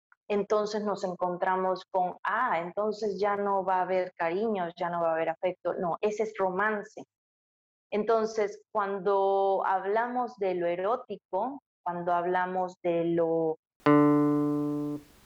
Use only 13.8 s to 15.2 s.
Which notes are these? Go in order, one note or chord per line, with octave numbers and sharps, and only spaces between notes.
D3